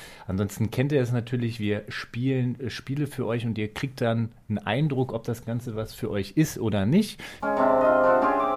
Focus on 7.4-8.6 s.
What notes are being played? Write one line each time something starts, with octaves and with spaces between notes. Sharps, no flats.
G#3 C#4
C3 C4 D4
F4 D#5
D4 C5 E5 F#5
C4 C#4 G4 G#4
D6